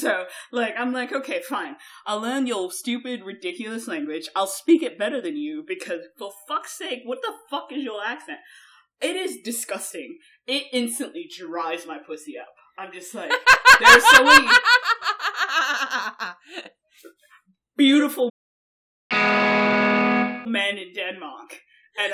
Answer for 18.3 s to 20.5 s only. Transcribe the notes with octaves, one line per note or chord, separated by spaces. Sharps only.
G#3 B3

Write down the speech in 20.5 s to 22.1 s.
men in Denmark. And